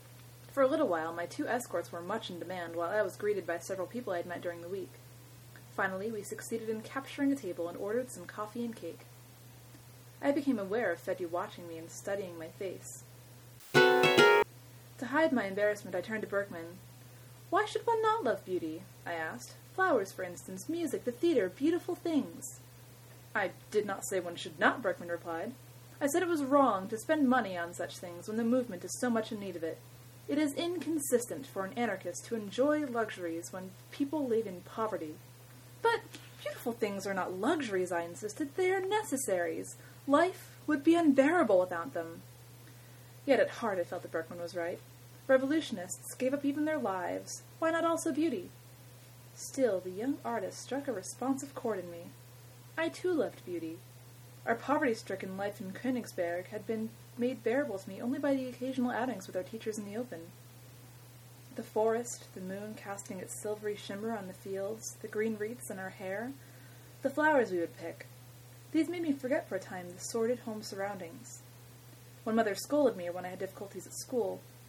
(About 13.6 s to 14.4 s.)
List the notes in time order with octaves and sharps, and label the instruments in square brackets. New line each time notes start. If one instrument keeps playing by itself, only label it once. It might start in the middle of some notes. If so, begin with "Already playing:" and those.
[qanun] C4 F#4 A4 B4
C#5 E5
G#4 A#4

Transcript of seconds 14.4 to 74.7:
To hide my embarrassment, I turned to Berkman. Why should one not love beauty? I asked. Flowers, for instance, music, the theater, beautiful things. I did not say one should not, Berkman replied. I said it was wrong to spend money on such things when the movement is so much in need of it. It is inconsistent for an anarchist to enjoy luxuries when people live in poverty. But beautiful things are not luxuries, I insisted. They are necessaries. Life would be unbearable without them. Yet at heart I felt that Berkman was right. Revolutionists gave up even their lives. Why not also beauty? Still, the young artist struck a responsive chord in me. I too loved beauty. Our poverty-stricken life in Königsberg had been made bearable to me only by the occasional outings with our teachers in the open. The forest, the moon casting its silvery shimmer on the fields, the green wreaths in our hair, the flowers we would pick, these made me forget for a time the sordid home surroundings. When mother scolded me or when I had difficulties at school,